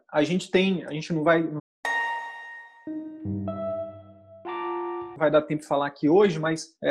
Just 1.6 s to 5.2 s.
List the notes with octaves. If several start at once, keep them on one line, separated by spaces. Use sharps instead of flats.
A#5
D#4
G2
E5
F4 F#5 A5 A#5 D6